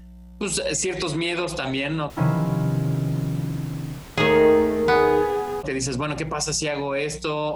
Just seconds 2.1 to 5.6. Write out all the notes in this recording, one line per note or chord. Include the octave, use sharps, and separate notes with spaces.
C3 D#3 F3 B3 C#4 E4
D#2 D#3 A3 G#4
B3 G#4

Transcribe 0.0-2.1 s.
pues, ciertos miedos también, ¿no?